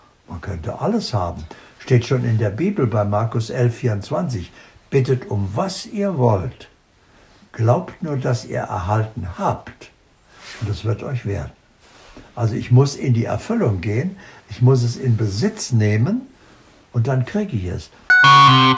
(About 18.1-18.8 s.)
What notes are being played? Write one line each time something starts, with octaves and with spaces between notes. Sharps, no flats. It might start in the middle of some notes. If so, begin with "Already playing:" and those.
Already playing: F#5
C#3
C3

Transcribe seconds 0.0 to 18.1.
man könnte alles haben. Steht schon in der Bibel bei Markus 11, 24. Bittet um was ihr wollt. Glaubt nur, dass ihr erhalten habt. Und das wird euch werden. Also ich muss in die Erfüllung gehen. Ich muss es in Besitz nehmen und dann kriege ich es.